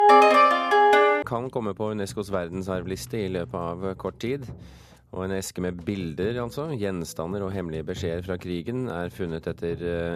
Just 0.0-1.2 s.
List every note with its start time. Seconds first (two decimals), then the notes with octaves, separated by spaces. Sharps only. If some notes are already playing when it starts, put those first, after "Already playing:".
Already playing: G#4
0.09 C4 D5
0.22 D#5
0.31 C4 D5
0.51 F4
0.71 G#4
0.93 D4